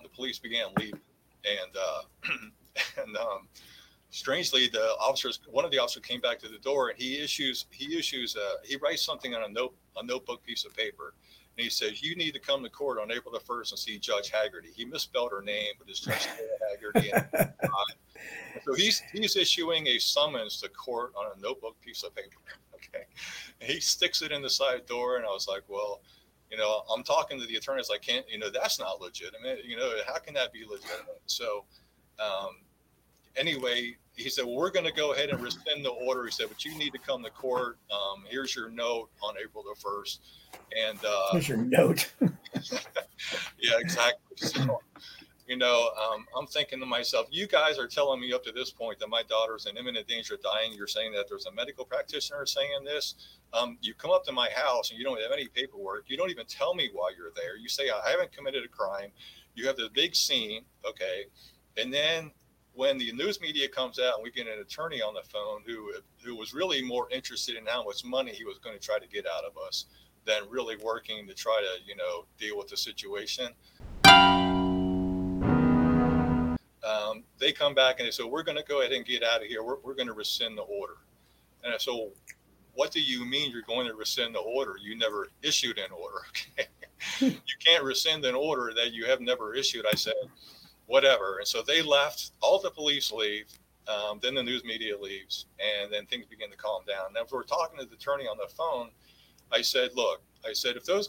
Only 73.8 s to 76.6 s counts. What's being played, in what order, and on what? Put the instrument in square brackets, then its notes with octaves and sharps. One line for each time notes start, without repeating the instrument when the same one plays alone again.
[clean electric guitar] F#2 B5 [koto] F5 G5
[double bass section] E2 D#3 B3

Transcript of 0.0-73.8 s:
The police began leaving, and uh, and um, strangely, the officers, one of the officers came back to the door, and he issues he issues uh, he writes something on a note a notebook piece of paper, and he says, "You need to come to court on April the first and see Judge Haggerty." He misspelled her name, but it's Judge Haggerty. And, so he's he's issuing a summons to court on a notebook piece of paper. Okay, and he sticks it in the side door, and I was like, "Well." You know, I'm talking to the attorneys. I can't, you know, that's not legitimate. You know, how can that be legitimate? So, um, anyway, he said, well, we're going to go ahead and rescind the order. He said, but you need to come to court. Um, here's your note on April the 1st. And uh, here's your note. yeah, exactly. So, you know, um, I'm thinking to myself, you guys are telling me up to this point that my daughter's in imminent danger of dying. You're saying that there's a medical practitioner saying this. Um, you come up to my house and you don't have any paperwork. You don't even tell me why you're there. You say, I haven't committed a crime. You have the big scene. Okay. And then when the news media comes out and we get an attorney on the phone who, who was really more interested in how much money he was going to try to get out of us than really working to try to, you know, deal with the situation